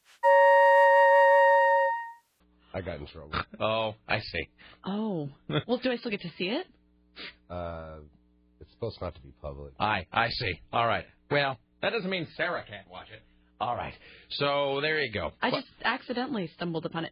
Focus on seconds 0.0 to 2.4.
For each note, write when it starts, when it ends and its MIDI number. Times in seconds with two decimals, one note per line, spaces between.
0.24 1.86 73
0.24 2.17 82